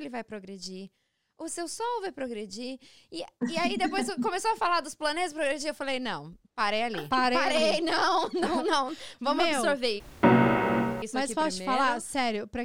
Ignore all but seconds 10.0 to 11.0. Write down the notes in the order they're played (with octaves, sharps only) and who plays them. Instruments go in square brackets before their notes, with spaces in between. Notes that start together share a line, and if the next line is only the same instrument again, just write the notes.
[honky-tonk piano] C2 A#2 F#3 B3 C#4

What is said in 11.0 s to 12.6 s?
isso Mas posso te falar, sério, pra